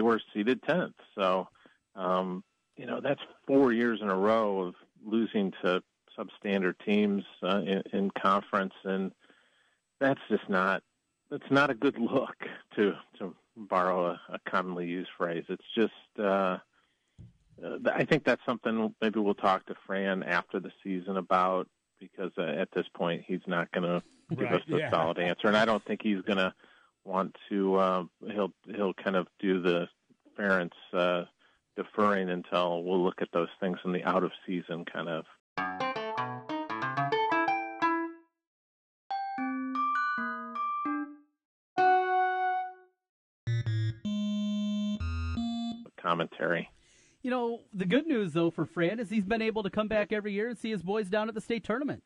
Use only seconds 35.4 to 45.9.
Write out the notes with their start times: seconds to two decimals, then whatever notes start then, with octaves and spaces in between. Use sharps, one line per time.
35.57 F#2
35.80 C4
35.96 A3
36.17 B2
36.49 D#4
36.70 A2
36.82 C3
36.97 C#3
37.12 A4
37.31 E4
37.48 G5
37.82 E4
39.11 G5
39.38 C4
39.75 D6
39.95 F#6
40.18 A#3
40.55 D6
40.85 D4
41.78 F#4 F#5
43.47 A#2
43.66 A2
44.05 G#3
45.00 E2
45.37 A#3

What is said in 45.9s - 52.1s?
commentary. You know, the good news though for Fran is he's been able to come back every year and see his boys down at the state tournament.